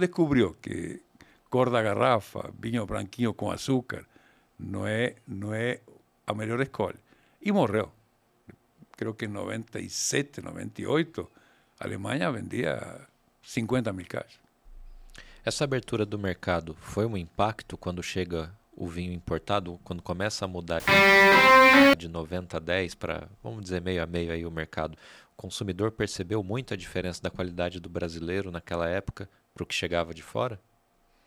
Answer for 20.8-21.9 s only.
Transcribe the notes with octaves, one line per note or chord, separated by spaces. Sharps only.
G3
C4
C#4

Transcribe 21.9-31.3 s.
de 90 a 10 para, vamos dizer, meio a meio aí o mercado, o consumidor percebeu muito a diferença da qualidade do brasileiro naquela época para o que chegava de fora?